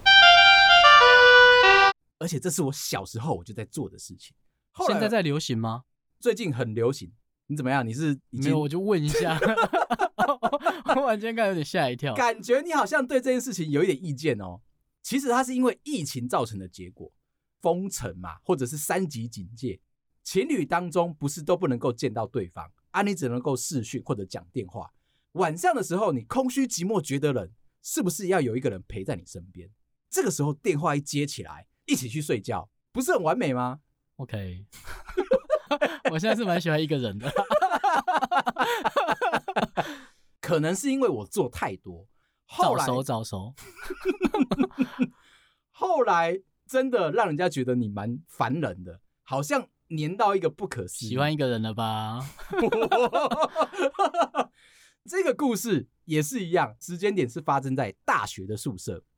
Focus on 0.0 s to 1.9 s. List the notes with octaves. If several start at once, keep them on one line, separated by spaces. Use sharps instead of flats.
G5
F5
G5
F5
D5
B4
G4